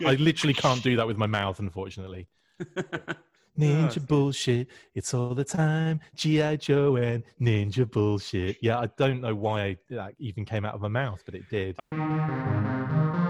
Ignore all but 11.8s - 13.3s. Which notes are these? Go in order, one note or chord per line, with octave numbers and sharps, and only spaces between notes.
D#3
D#3
C3
G#2
C3
D#3
F3